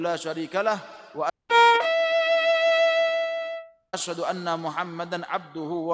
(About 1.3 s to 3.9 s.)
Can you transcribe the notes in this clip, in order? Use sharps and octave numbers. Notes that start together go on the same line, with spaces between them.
A#4
E5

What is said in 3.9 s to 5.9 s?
asyhadu anna Muhammadan abduhu